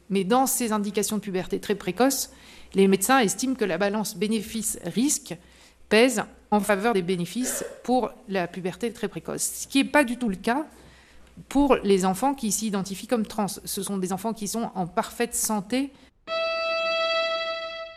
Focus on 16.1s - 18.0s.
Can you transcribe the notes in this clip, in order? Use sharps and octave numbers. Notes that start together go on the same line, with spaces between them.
E5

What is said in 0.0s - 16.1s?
Mais dans ces indications de puberté très précoces, les médecins estiment que la balance bénéfice-risque pèse en faveur des bénéfices pour la puberté très précoce. Ce qui n'est pas du tout le cas pour les enfants qui s'identifient comme trans. Ce sont des enfants qui sont en parfaite santé